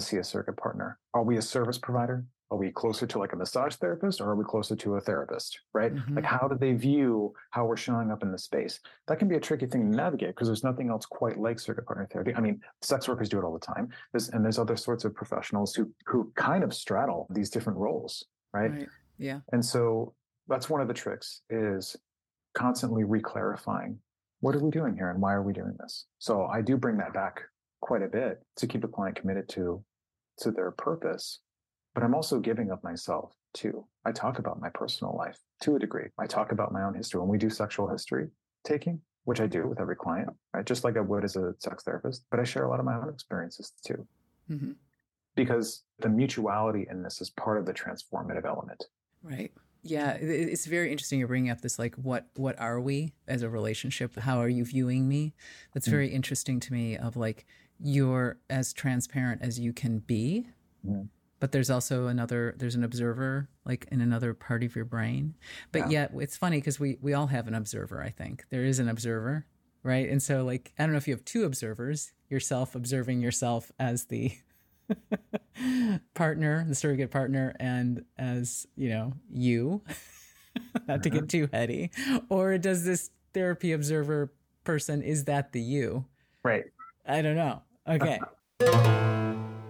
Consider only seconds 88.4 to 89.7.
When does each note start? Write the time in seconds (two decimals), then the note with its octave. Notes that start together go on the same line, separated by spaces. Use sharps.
88.60 B3
88.66 F3
88.72 A#2
88.78 C#4
88.84 A2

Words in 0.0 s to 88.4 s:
to see a surrogate partner. Are we a service provider? Are we closer to like a massage therapist or are we closer to a therapist? Right? Mm-hmm. Like, how do they view how we're showing up in the space? That can be a tricky thing to navigate because there's nothing else quite like surrogate partner therapy. I mean, sex workers do it all the time. There's, and there's other sorts of professionals who who kind of straddle these different roles right? right? Yeah. And so that's one of the tricks is constantly reclarifying what are we doing here and why are we doing this? So I do bring that back quite a bit to keep the client committed to to their purpose. But I'm also giving of myself too. I talk about my personal life to a degree. I talk about my own history. When we do sexual history taking, which I do with every client, right? Just like I would as a sex therapist, but I share a lot of my own experiences too. Mm-hmm because the mutuality in this is part of the transformative element. Right. Yeah, it's very interesting. You're bringing up this like, what what are we as a relationship? How are you viewing me? That's mm. very interesting to me. Of like, you're as transparent as you can be, mm. but there's also another. There's an observer, like in another part of your brain. But yeah. yet, it's funny because we we all have an observer. I think there is an observer, right? And so, like, I don't know if you have two observers: yourself observing yourself as the partner, the surrogate partner, and as you know, you, not to get uh-huh. too heady, or does this therapy observer person is that the you? Right. I don't know. Okay.